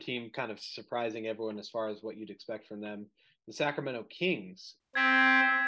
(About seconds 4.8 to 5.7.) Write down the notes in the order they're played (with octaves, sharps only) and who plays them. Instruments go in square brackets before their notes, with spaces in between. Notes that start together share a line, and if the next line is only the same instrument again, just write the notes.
[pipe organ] C4 [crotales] G#6 B6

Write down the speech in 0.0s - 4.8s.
team kind of surprising everyone as far as what you'd expect from them. The Sacramento Kings